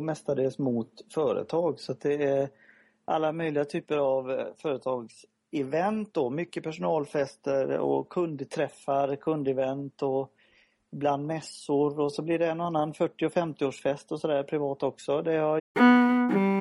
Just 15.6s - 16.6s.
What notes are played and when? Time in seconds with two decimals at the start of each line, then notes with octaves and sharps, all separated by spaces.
15.76 B3
16.30 G3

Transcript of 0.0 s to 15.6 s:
mestadels mot företag så det är alla möjliga typer av eh, företagsevent då. Mycket personalfester och kundträffar, kundevent och ibland mässor och så blir det en och annan 40 och 50-årsfest och sådär privat också där jag